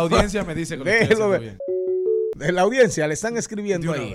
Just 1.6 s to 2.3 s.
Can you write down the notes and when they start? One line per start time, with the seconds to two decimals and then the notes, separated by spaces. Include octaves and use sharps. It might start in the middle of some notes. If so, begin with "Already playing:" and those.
Already playing: C#5
1.68 F#4
1.87 F#4
2.06 A4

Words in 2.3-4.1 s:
De la audiencia le están escribiendo De ahí.